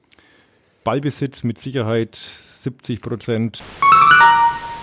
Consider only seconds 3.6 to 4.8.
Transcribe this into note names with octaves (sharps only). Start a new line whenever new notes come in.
C#6
E6
D6
F#6
A#5